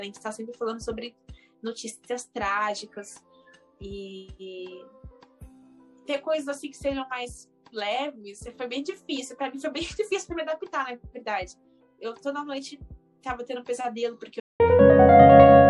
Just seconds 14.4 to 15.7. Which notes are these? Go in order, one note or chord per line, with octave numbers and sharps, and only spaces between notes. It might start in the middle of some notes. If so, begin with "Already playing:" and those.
F2 A#4
B4
C#3 G#3 C#4 C#5
D#5
F2 F#5
F5
C#3 G#3 C#4 D#5
C#5
F2 C#5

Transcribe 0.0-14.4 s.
gente está sempre falando sobre notícias trágicas e, e ter coisas assim que sejam mais leves, foi bem difícil. Para mim foi bem difícil para me adaptar, na verdade. Eu toda noite tava tendo pesadelo porque